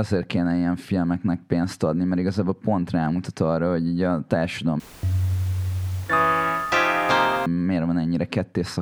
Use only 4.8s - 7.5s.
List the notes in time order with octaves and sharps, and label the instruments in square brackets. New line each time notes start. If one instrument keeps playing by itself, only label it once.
[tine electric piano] F#2
[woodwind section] E3 C#4 [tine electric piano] D#6 A6
[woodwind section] F3 D#4 G#5 [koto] F4 G4 E5
[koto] C3 A#3 C5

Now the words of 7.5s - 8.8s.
miért van ennyire ketté